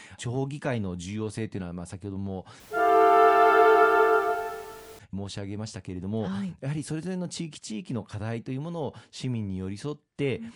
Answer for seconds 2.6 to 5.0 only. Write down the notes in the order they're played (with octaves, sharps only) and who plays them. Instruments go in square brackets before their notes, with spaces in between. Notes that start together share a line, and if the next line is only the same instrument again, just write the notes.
[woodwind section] E4 G4 F5 [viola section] A4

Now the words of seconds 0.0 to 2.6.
地方議会の重要性というのは、まあ、先ほども